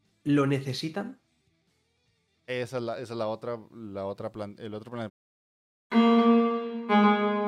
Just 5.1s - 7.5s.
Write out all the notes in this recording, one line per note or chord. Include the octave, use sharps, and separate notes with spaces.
A#3
G#3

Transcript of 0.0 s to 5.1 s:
¿lo necesitan? Esa es la, otra, la otra el otro